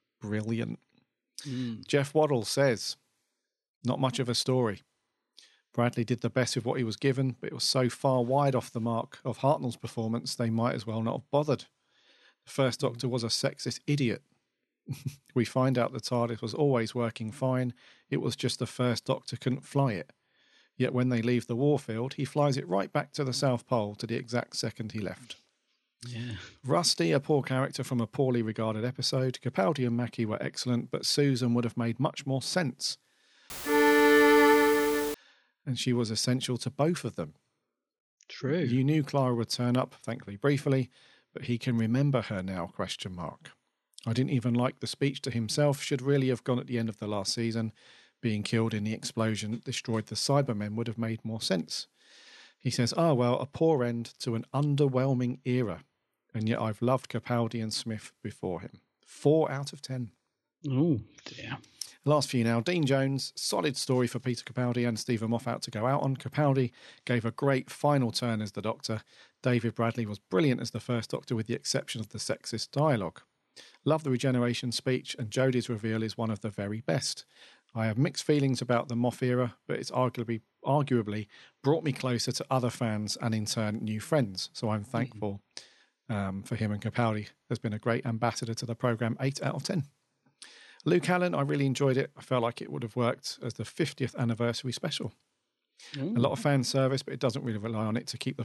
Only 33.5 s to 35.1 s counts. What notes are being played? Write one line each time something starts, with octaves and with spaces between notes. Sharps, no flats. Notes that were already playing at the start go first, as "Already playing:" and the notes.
D4 A4